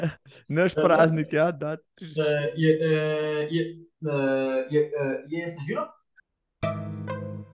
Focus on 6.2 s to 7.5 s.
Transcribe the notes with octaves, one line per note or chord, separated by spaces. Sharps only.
G#2 D#3 E3 D#5 E5 D6
B4 C5